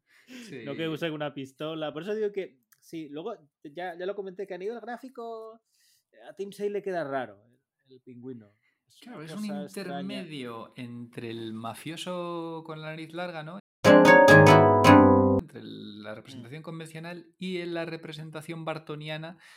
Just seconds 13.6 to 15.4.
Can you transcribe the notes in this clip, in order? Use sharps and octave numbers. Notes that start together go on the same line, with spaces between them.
F3 G#3 C4 D4
D#4 F#4 C#5
G#2 D#3 A#3 G#4
B3 E4 F#4
G2 B3 C4